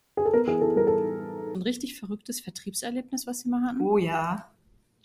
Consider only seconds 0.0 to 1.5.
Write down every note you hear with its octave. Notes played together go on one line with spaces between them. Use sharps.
G#4
A4
B3 A#4
E3 G#4
E3 A4
G3 A#4
A4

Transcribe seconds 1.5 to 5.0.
ein richtig verrücktes Vertriebserlebnis, was Sie mal hatten? Oh ja.